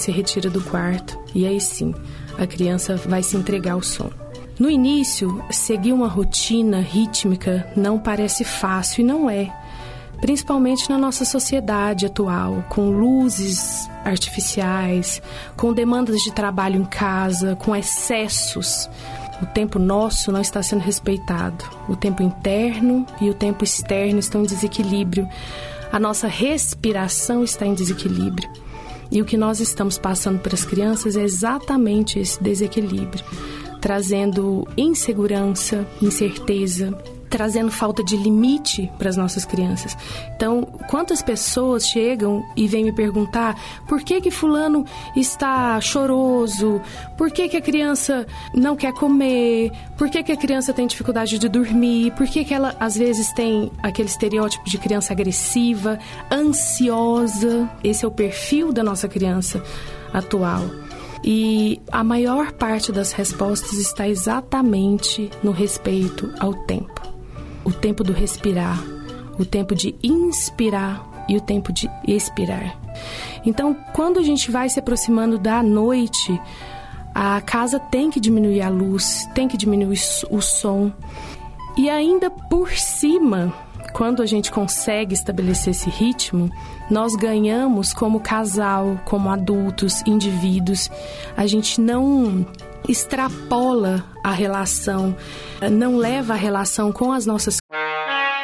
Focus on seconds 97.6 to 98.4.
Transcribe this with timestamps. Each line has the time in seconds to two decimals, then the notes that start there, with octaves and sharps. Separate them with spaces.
97.72 D#3
98.06 C#4